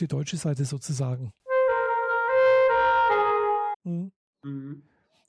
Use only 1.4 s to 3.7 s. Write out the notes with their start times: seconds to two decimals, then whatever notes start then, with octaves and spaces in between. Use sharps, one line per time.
1.48 C5
1.69 A#4
1.88 A#4
2.08 A#4
2.29 C5
2.69 A#4
3.10 G#4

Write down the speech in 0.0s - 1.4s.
die deutsche Seite sozusagen.